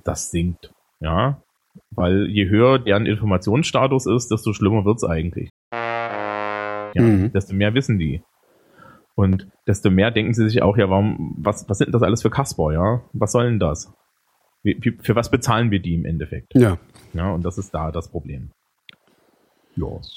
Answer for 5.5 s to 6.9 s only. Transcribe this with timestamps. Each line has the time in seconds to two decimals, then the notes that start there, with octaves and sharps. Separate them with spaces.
5.72 A#2
6.10 G#2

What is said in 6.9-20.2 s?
Ja? Mhm. Desto mehr wissen die. Und desto mehr denken sie sich auch, ja, warum, was, was sind das alles für Kasper, ja? Was soll denn das? Wie, wie, für was bezahlen wir die im Endeffekt? Ja. Ja, und das ist da das Problem. Ja.